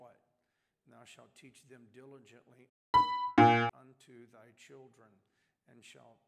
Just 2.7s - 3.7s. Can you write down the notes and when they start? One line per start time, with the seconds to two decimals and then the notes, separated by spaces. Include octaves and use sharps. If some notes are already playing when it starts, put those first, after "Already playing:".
2.94 B5
3.38 A#2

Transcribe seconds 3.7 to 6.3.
unto thy children, and shalt